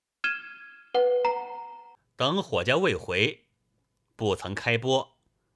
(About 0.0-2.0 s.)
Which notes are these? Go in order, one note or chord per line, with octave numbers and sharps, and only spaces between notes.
F6 G#6 D#7 E7 G7
B4 F#5
A#5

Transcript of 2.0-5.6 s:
等伙计未回，不曾开播。